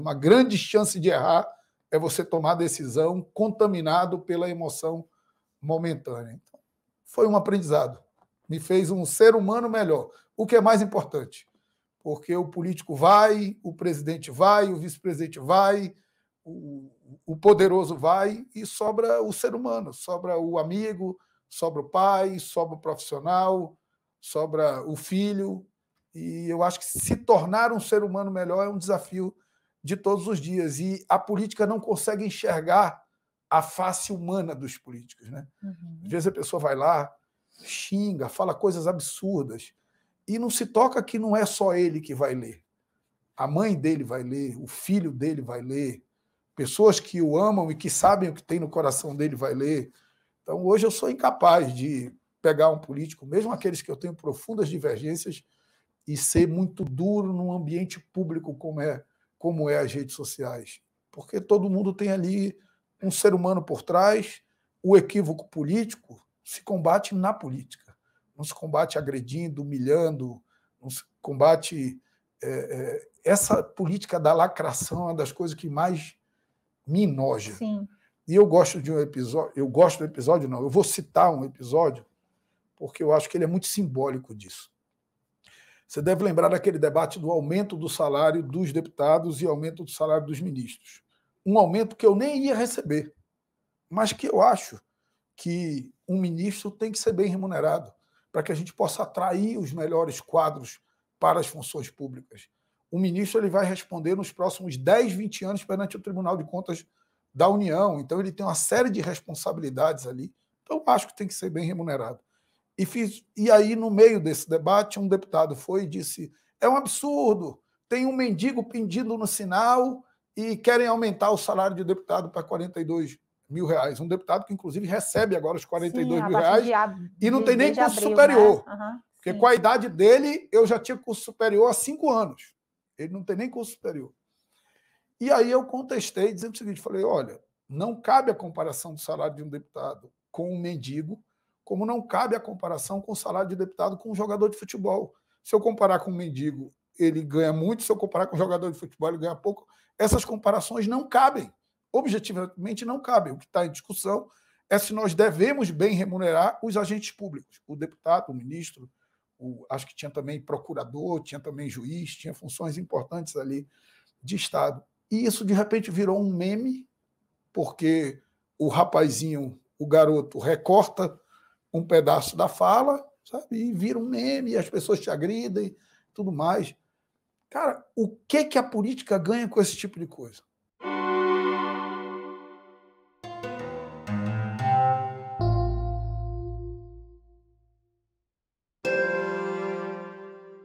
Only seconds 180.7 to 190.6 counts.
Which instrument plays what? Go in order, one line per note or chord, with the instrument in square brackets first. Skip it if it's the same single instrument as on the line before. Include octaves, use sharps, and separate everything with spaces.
[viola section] G3 D4 F#4 B4 C6
[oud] F4
B3
D#2
G#2
A2
C3
[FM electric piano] A1 F4
[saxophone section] F3 G3 [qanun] C5